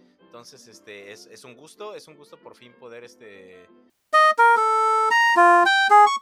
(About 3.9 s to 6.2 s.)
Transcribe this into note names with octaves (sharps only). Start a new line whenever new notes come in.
D#5
A#4
A4
A#5
F4
G5
G#4
C#6